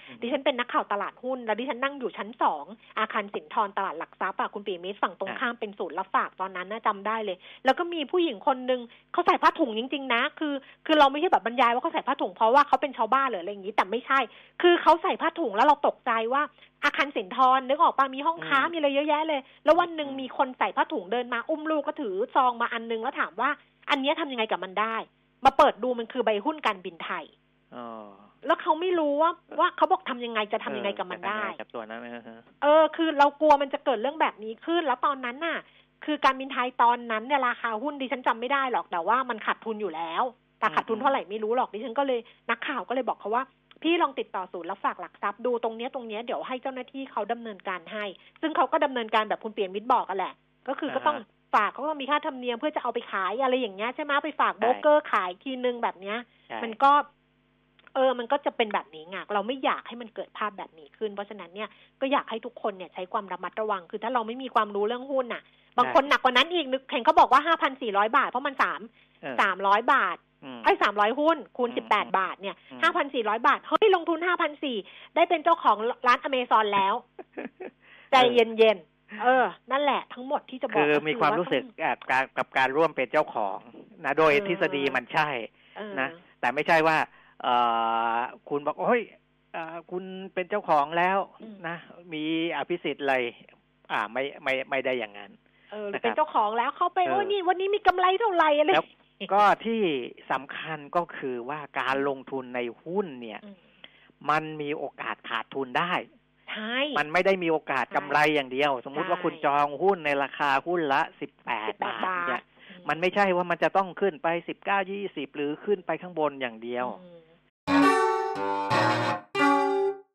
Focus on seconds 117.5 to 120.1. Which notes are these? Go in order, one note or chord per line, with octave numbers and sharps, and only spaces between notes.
F2
F#4 G4 A4
G2
A2 F3 D#4
C#4 G4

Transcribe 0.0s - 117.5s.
ดิฉันเป็นนักข่าวตลาดหุ้น แล้วดิฉันนั่งอยู่ชั้นสองอาคารสินทรตลาดหลักทรัพย์อะคุณปีมิตรฝั่งตรงอ่าข้ามเป็นศูนย์รับฝากตอนนั้นน่าจำได้เลย แล้วก็มีผู้หญิงคนหนึ่งเขาใส่ผ้าถุงจริง ๆ นะ คือคือเราไม่ใช่แบบบรรยายว่าเขาใส่ผ้าถุงเพราะว่าเขาเป็นชาวบ้านหรืออะไรอย่างนี้แต่ไม่ใช่คือเขาใส่ผ้าถุงแล้วเราตกใจว่าอาคารสินทรนึกออกปะมีห้องค้าอืมมีอะไรเยอะแยะเลย แล้ววันหนึ่งอืมมีคนใส่ผ้าถุงเดินมาอุ้มลูกก็ถือซองมาอันนึงแล้วถามว่าอันเนี้ยทำยังไงกับมันได้มาเปิดดูมันคือใบหุ้นการบินไทยอ๋อแล้วเขาไม่รู้ว่าว่าเขาบอกทำยังไงจะทำยังไงกับมันได้จะทำยังงกับตัวนั้นเออเออ คือเรากลัวมันจะเกิดเรื่องแบบนี้ขึ้น แล้วตอนนั้นน่ะคือการบินไทยตอนนั้นเนี่ยราคาหุ้นดิฉันจำไม่ได้หรอกแต่ว่ามันขาดทุนอยู่แล้วแต่ขาดทุนเท่าไหร่ไม่รู้หรอกดิฉันก็เลยนักข่าวก็เลยบอกเขาว่าพี่ลองติดต่อศูนย์รับฝากหลักทรัพย์ดูตรงเนี้ยตรงเนี้ยเดี๋ยวให้เจ้าหน้าที่เขาดำเนินการให้ซึ่งเขาก็ดำเนินการแบบคุณเปลี่ยนมิตรบอกกันแหละก็คือก็ต้องฝากเขาก็มีค่าธรรมเนียมเพื่อจะเอาไปขายอะไรอย่างเงี้ยใช่ไหมไปฝากโบรกเกอร์ขายทีนึงแบบเนี้ยใช่มันก็เออ มันก็จะเป็นแบบนี้ไงเราไม่อยากให้มันเกิดภาพแบบนี้ขึ้น เพราะฉะนั้นเนี่ยก็อยากให้ทุกคนเนี่ยใช้ความระมัดระวัง คือถ้าเราไม่มีความรู้เรื่องหุ้นน่ะบางคนหนักกว่านั้นอีกนึกเห็นเขาบอกว่าห้าพันสี่ร้อยบาท เพราะมันสามเออสามร้อยบาทอืมไอ้สามร้อยหุ้น คูณอืมสิบแปดบาทเนี่ยอืมห้าพันสี่ร้อยบาท เฮ้ย ลงทุนห้าพันสี่ได้เป็นเจ้าของร้านอเมซอนแล้วใจเย็นๆเออ นั่นแหละทั้งหมดที่จะบอกคือก็มีความรู้สึกอะการกับการร่วมเป็นเจ้าของนะโดยเออทฤษฎีมันใช่เออนะแต่ไม่ใช่ว่าเออคุณบอกโอ้ยเอ่อคุณเป็นเจ้าของแล้วนะมีอภิสิทธิ์อะไรอ่าไม่ไม่ไม่ได้อย่างนั้นเออนะครับเป็นเจ้าของแล้วเขาไปเออโอ้ยนี่วันนี้มีกำไรเท่าไหร่อะไรแล้วก็ที่สำคัญก็คือว่าการลงทุนในหุ้นเนี่ยอืมมันมีโอกาสขาดทุนได้ ใช่มันไม่ได้มีโอกาสใช่กำไรอย่างเดียว สมมุติใช่ว่าคุณจองหุ้นในราคาหุ้นละสิบแปด18บาทบาทเนี่ยอืมันไม่ใช่ว่ามันจะต้องขึ้นไปสิบเก้ายี่สิบหรือขึ้นไปข้างบนอย่างเดียวอืม